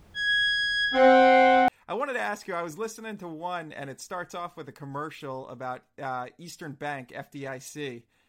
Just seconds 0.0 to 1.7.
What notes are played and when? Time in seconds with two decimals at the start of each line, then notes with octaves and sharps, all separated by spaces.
0.15 G#6
0.94 C4 F#5